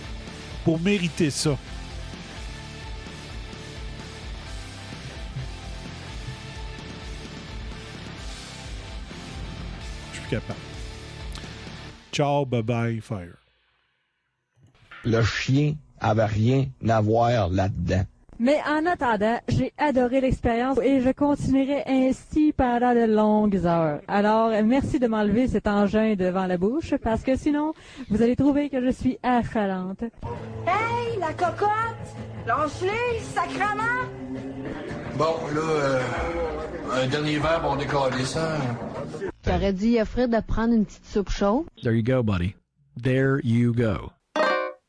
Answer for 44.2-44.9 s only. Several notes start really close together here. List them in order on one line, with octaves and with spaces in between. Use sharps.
D#4 D#5 C5 D5 F#4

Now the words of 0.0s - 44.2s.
pour mériter ça? Je suis plus capable. Ciao, bye bye, fire. Le chien avait rien à voir là-dedans. Mais en attendant, j'ai adoré l'expérience et je continuerai ainsi pendant de longues heures. Alors, merci de m'enlever cet engin devant la bouche parce que sinon, vous allez trouver que je suis affalante. Hey, la cocotte! Lance-les, sacrement! Bon, là, euh, un dernier verre, on décolle ça. T'aurais dû offrir de prendre une petite soupe chaude? There you go, buddy. There you go.